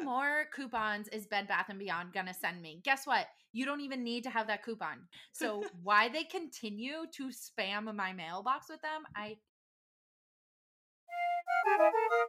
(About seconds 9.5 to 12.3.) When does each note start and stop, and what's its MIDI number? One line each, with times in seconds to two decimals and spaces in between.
11.09 11.39 77
11.47 11.63 77
11.47 11.63 78
11.47 11.63 89
11.63 11.75 67
11.63 11.75 68
11.63 11.75 80
11.63 11.75 81
11.78 11.88 64
11.78 11.88 75
11.78 11.88 80
11.92 12.08 69
11.92 12.08 70
11.92 12.08 81
12.10 12.21 70
12.10 12.21 77
12.10 12.21 87
12.10 12.21 89